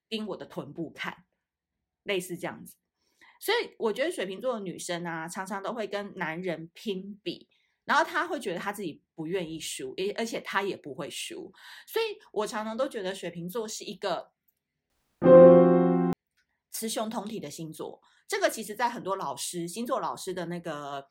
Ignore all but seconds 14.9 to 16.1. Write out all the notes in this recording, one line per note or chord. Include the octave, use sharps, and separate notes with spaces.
F3 C4 F#4 C5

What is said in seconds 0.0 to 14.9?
盯我的臀部看，类似这样子，所以我觉得水瓶座的女生啊，常常都会跟男人拼比，然后她会觉得她自己不愿意输，而而且她也不会输，所以我常常都觉得水瓶座是一个